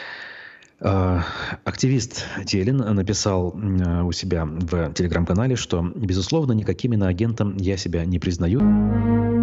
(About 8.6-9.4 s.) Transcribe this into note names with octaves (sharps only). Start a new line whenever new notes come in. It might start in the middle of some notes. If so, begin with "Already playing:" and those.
Already playing: G#1 G#2 G#3
A#3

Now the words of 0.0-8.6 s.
А, активист Телин написал у себя в телеграм-канале, что, безусловно, никаким иноагентом я себя не признаю